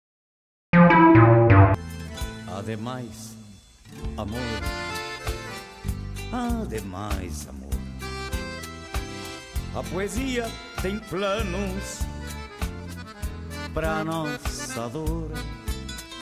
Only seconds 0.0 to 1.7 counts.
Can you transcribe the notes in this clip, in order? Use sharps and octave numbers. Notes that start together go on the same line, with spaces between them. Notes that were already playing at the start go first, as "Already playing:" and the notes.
F3
E4
A#2
G2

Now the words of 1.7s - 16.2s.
Ademais, amor. Ademais, amor. A poesia tem planos pra nossa dor.